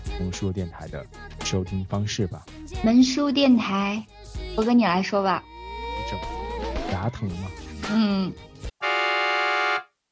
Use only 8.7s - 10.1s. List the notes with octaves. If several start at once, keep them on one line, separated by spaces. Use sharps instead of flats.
F4 F#4 G#4 D5 F5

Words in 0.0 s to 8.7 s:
萌叔电台的收听方式吧。萌叔电台，我跟你来说吧。这牙疼吗？嗯。